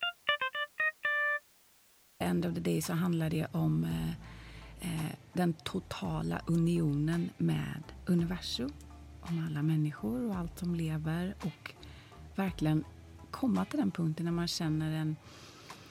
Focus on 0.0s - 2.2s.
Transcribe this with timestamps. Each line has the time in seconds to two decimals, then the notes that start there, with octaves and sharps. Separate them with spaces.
0.03 F5
0.29 D5
0.41 C5
0.55 D5
0.80 D#5
1.05 D5